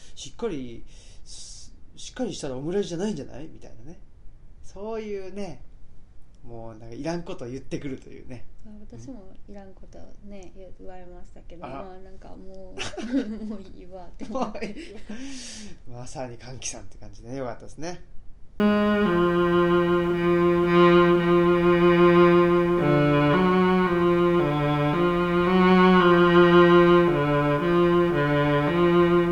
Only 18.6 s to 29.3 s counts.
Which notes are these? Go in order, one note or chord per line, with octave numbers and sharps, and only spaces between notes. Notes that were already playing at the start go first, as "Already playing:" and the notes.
Already playing: G#3
F3
F3
F3
F3
D3
F#3
F3
D3
F3
F#3
F3
D3
F3
D3
F3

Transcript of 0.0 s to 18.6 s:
しっかりししっかりしたらオムライスじゃないんじゃない？みたいなね。そういうねもうなんかいらんことを言ってくるというねまあ私もいらんことね言われましたけどあらまあなんかもう もういいわって思ってまさに歓喜さんって感じでねよかったですね